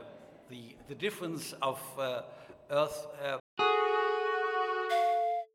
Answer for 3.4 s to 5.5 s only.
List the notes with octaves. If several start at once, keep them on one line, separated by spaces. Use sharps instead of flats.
F#4 G#4 A4
F5